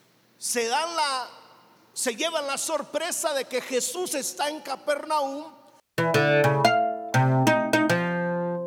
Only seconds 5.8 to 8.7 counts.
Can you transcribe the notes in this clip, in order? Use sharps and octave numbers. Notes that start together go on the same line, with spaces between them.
E3
D3
C#3
F5
C3
D#4
D#4
F3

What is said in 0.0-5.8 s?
Se dan la, se llevan la sorpresa de que Jesús está en Capernaum